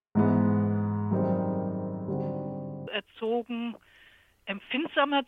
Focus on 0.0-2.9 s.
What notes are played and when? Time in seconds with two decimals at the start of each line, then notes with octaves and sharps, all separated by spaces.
0.15 G#2 E3 G#3 B3
1.11 F#2 D#3 G3 C4 D#4
2.08 D3 G3 C4 D#4 F#4